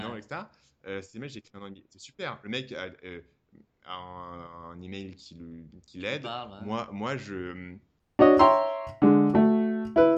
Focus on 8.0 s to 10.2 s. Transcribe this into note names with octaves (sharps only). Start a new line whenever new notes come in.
D4 F#4 C#5 D#5
C#5 E5 G5 A#5 C6
D3 G#3
A3 F#4
E4 B4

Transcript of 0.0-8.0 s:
un an, etc. Euh, cet email, j'ai écrit un an et demi. C'est super. Le mec a, euh, a un, un email qui qui l'aide. ouais. Moi, moi, je,